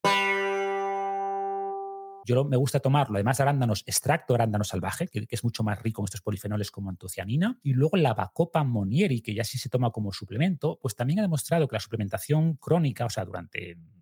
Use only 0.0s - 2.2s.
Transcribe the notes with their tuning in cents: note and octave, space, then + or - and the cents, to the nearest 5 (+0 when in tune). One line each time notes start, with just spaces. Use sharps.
G3 +0 B4 +0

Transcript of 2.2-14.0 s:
Yo me gusta tomarlo, además de arándanos, extracto arándano salvaje, que, es mucho más rico en estos polifenoles como antocianina. Y luego la Bacopa monieri, que ya sí se toma como suplemento, pues también ha demostrado que la suplementación crónica, o sea, durante